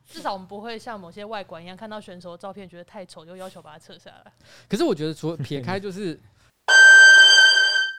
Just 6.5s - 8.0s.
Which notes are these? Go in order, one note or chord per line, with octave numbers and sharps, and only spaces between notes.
G6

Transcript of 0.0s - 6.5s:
至少我们不会像某些外馆一样，看到选手的照片觉得太丑，就要求把它撤下来。可是我觉得，除了撇开 就是。